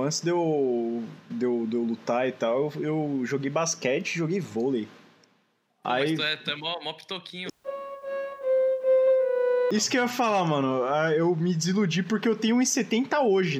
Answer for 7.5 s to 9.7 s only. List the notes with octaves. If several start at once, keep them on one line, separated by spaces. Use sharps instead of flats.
C#5
C#5
C5
C5
B4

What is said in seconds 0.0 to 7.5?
Antes de eu, de eu, de eu lutar e tal, eu, eu joguei basquete e joguei vôlei. Aí, Mas tu é, tu é mó, mó pitoquinho.